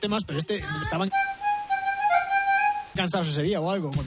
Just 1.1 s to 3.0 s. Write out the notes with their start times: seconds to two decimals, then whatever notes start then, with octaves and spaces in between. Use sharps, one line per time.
1.12 G5
1.41 G#5
1.70 G5
1.84 G5
1.99 G#5
2.09 F5
2.14 G5
2.29 G5
2.46 G5
2.58 G#5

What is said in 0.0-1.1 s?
temas, pero este estaban